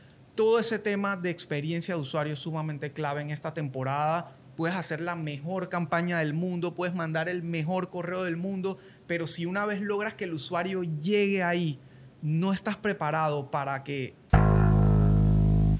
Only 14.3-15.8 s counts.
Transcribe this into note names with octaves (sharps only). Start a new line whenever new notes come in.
G#1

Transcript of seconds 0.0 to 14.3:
Todo ese tema de experiencia de usuario es sumamente clave en esta temporada. Puedes hacer la mejor campaña del mundo, puedes mandar el mejor correo del mundo, pero si una vez logras que el usuario llegue ahí, no estás preparado para que